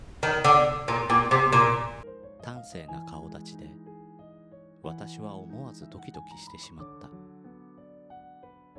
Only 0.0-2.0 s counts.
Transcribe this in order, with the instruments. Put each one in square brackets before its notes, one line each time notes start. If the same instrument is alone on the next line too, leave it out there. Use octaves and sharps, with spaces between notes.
[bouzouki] D#3
D3
A#2
A#2
C3
A#2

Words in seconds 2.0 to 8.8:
端正な顔立ちで、私は思わずドキドキしてしまった。